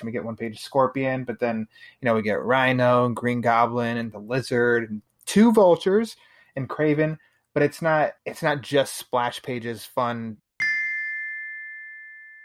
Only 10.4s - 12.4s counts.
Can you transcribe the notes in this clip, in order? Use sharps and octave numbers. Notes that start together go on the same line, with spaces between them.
A6 C7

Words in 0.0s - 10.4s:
we get one page of scorpion but then you know we get rhino and green goblin and the lizard and two vultures and kraven but it's not it's not just splash pages fun